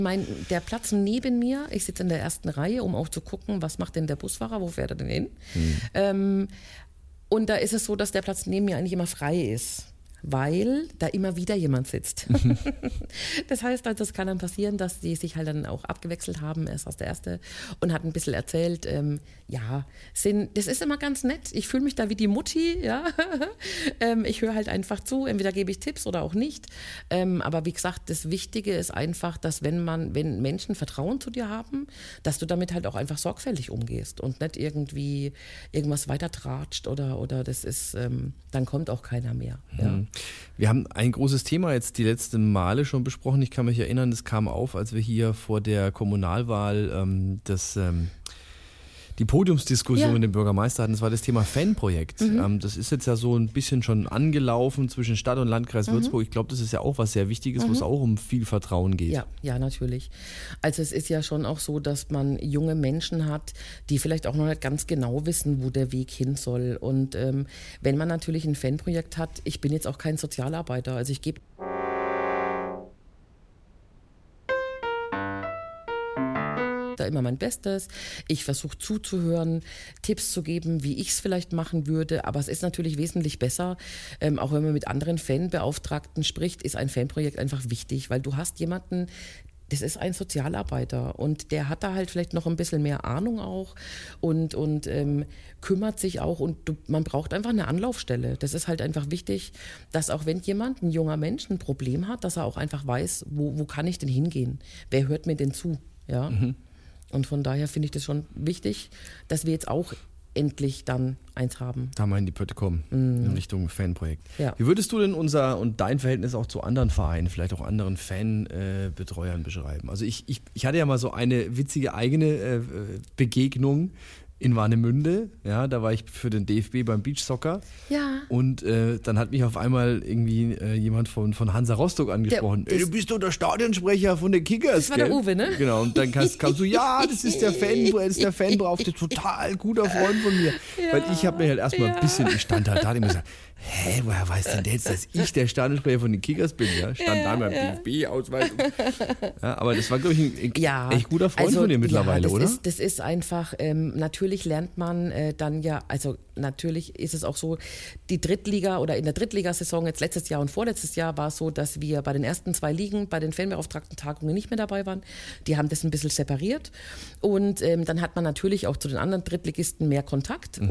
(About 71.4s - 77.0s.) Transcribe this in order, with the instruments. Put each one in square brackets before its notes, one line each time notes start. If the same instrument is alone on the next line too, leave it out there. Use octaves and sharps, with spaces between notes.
[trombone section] F#2 F#3 G#3 G4 C5
[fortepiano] C5
A#4
G2
E5
A#4
C3
D2
B3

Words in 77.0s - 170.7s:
da immer mein Bestes. Ich versuche zuzuhören, Tipps zu geben, wie ich es vielleicht machen würde. Aber es ist natürlich wesentlich besser, ähm, auch wenn man mit anderen Fanbeauftragten spricht, ist ein Fanprojekt einfach wichtig, weil du hast jemanden, das ist ein Sozialarbeiter und der hat da halt vielleicht noch ein bisschen mehr Ahnung auch und, und ähm, kümmert sich auch und du, man braucht einfach eine Anlaufstelle. Das ist halt einfach wichtig, dass auch wenn jemand, ein junger Mensch, ein Problem hat, dass er auch einfach weiß, wo, wo kann ich denn hingehen? Wer hört mir denn zu? Ja. Und von daher finde ich das schon wichtig, dass wir jetzt auch endlich dann eins haben. Da mal in die Pötte kommen, in Richtung Fanprojekt. Mhm. Ja. Wie würdest du denn unser und dein Verhältnis auch zu anderen Vereinen, vielleicht auch anderen Fanbetreuern Betreuern beschreiben? Also ich, ich, ich hatte ja mal so eine witzige eigene äh, Begegnung in Warnemünde. Ja, da war ich für den DFB beim Beachsoccer. Ja. Und äh, dann hat mich auf einmal irgendwie äh, jemand von, von Hansa Rostock angesprochen. Der- Ey, du bist doch der Stadionsprecher von den Kickers. Das war der gell? Uwe, ne? Genau. Und dann kamst, kamst du, ja, das ist der Fan, das ist der Fanbeauftragte, total guter Freund von mir. Weil ich habe mir halt erstmal ein bisschen, ich stand halt da und gesagt, hä, woher weiß denn der jetzt, dass ich der Stadionsprecher von den Kickers bin? Ja, stand da beim DFB-Ausweis. Ja, aber das war, glaube ich, ein ja, echt guter Freund also, von dir mittlerweile, ja, oder? Ist, das ist einfach, ähm, natürlich lernt man äh, dann ja, also natürlich ist es auch so, die Drittliga oder in der Drittligasaison jetzt letztes Jahr und vorletztes Jahr war es so, dass wir bei den ersten zwei Ligen, bei den Fanbeauftragten Tagungen nicht mehr dabei waren. Die haben das ein bisschen separiert und ähm, dann hat man natürlich auch zu den anderen Drittligisten mehr Kontakt Mhm.